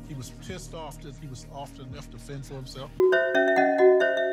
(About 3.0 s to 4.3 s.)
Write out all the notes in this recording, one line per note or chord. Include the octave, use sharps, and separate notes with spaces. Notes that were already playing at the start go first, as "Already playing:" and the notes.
Already playing: F#4
C5 C#5 E5
C#4 C#5 E5
E5
C#4 D#5 F#5
F#4 D#5 F#5
C5 C#5 E5
E5